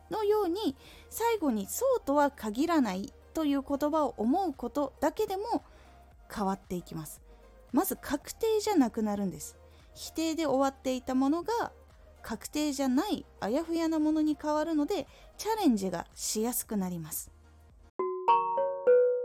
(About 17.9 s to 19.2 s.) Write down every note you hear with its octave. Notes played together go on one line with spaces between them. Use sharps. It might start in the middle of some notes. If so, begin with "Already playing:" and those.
F#4
A#4 A#5 C#6
C#5
B4